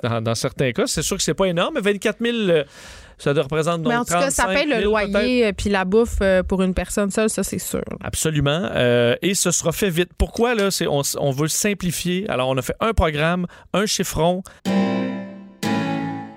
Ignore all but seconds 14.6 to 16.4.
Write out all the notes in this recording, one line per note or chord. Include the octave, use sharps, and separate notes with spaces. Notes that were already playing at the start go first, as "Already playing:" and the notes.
A#2 G3 C4 E4
A2 E3 A3 C#4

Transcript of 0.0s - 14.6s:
dans, certains cas, c'est sûr que c'est pas énorme, mais 24 000 ça représente donc Mais en tout cas, ça paye le loyer puis la bouffe euh, pour une personne seule, ça c'est sûr. Absolument. Euh, et ce sera fait vite. Pourquoi là? C'est on, on veut simplifier. Alors on a fait un programme, un chiffron,